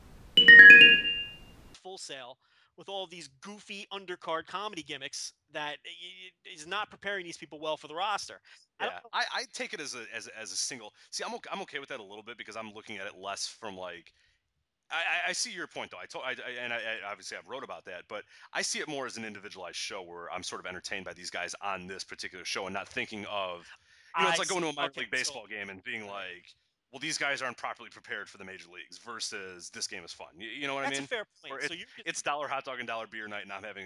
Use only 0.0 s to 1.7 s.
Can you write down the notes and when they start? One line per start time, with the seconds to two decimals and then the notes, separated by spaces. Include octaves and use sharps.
0.37 F#7
0.48 A#6
0.59 G#6
0.70 D#7
0.81 F7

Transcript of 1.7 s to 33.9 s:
full sale with all these goofy undercard comedy gimmicks that i- i- is not preparing these people well for the roster. I yeah, know- I, I take it as a as a, as a single. See, I'm okay, I'm okay with that a little bit because I'm looking at it less from like. I, I- see your point though. I told, I, I and I, I obviously I've wrote about that, but I see it more as an individualized show where I'm sort of entertained by these guys on this particular show and not thinking of, you know, it's like going to a minor league baseball game and being like, well, these guys aren't properly prepared for the major leagues versus this game is fun. You, you know what That's I mean? a fair point. Or So you could, it's dollar hot dog and dollar beer night and I'm having